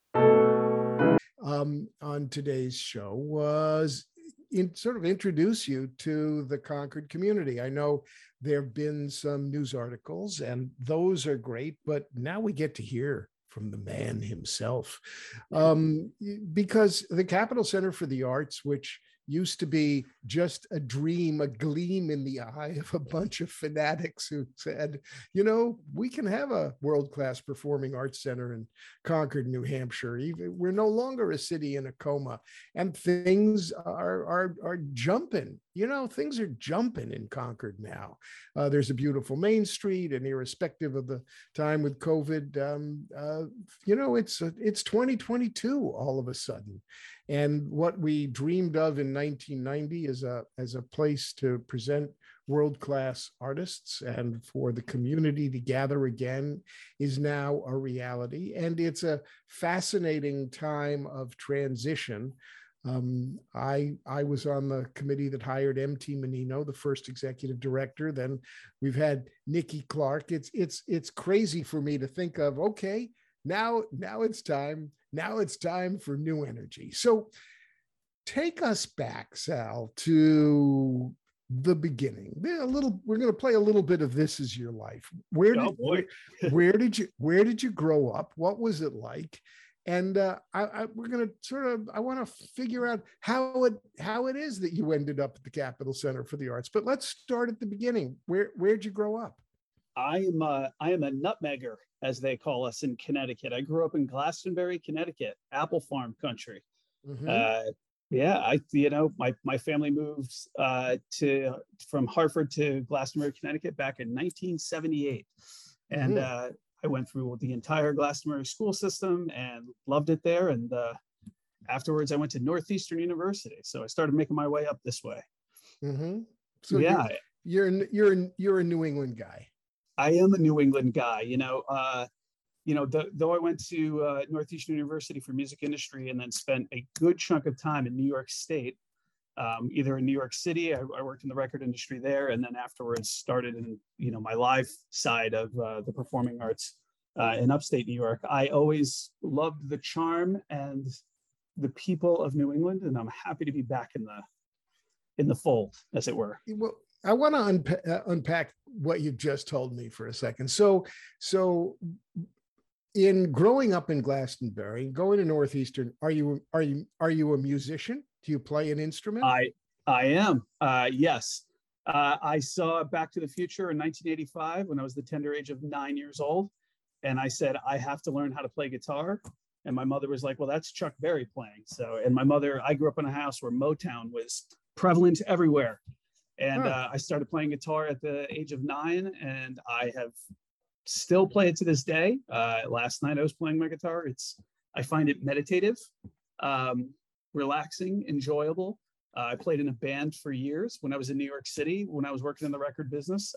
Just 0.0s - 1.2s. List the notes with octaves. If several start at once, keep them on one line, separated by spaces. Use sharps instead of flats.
B2 A3 A4
C#3 E3 G#3 B4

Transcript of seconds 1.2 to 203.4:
um, on today's show was in, sort of introduce you to the Concord community. I know there have been some news articles, and those are great. But now we get to hear from the man himself, um, because the Capitol Center for the Arts, which used to be just a dream, a gleam in the eye of a bunch of fanatics who said, you know, we can have a world class performing arts center in Concord, New Hampshire. Even, we're no longer a city in a coma, and things are, are, are jumping you know, things are jumping in Concord now. Uh, there's a beautiful Main Street, and irrespective of the time with COVID, um, uh, you know, it's uh, it's 2022 all of a sudden, and what we dreamed of in 1990 as a as a place to present world class artists and for the community to gather again is now a reality, and it's a fascinating time of transition um, I I was on the committee that hired MT Menino, the first executive director. Then we've had Nikki Clark. It's it's it's crazy for me to think of. Okay, now now it's time. Now it's time for new energy. So take us back, Sal, to the beginning. A little. We're going to play a little bit of this is your life. Where oh, did where, where did you where did you grow up? What was it like? And uh, I, I, we're going to sort of i want to figure out how it how it is that you ended up at the capitol center for the arts. But let's start at the beginning. Where where'd you grow up? I am a, I am a nutmegger as they call us in connecticut. I grew up in glastonbury connecticut apple farm country. Mm-hmm. uh, yeah i you know my, my family moved uh, to from hartford to glastonbury connecticut back in 1978 and mm-hmm. I went through the entire Glastonbury school system and loved it there. And uh, afterwards, I went to Northeastern University. So I started making my way up this way. Mm-hmm. So yeah, you're you're you're, you're a New England guy. I am a New England guy. You know, uh, you know, the, though I went to uh, Northeastern University for music industry and then spent a good chunk of time in New York State um, either in New York City. I, I, worked in the record industry there, and then afterwards started in you know my live side of uh, the performing arts uh, in upstate New York. I always loved the charm and the people of New England, and I'm happy to be back in the in the fold, as it were. Well, I want to unpa- uh, unpack what you just told me for a second. So, so in growing up in Glastonbury, going to Northeastern, are you are you are you a musician? Do you play an instrument? I I am. Uh, yes. Uh, I saw Back to the Future in 1985 when I was the tender age of nine years old, and I said I have to learn how to play guitar. And my mother was like, "Well, that's Chuck Berry playing." So, and my mother, I grew up in a house where Motown was prevalent everywhere, and huh. uh, I started playing guitar at the age of nine, and I have still play it to this day. Uh, last night I was playing my guitar. It's I find it meditative. Um, relaxing, enjoyable. Uh, I played in a band for years when I was in New York City. When I was working in the record business,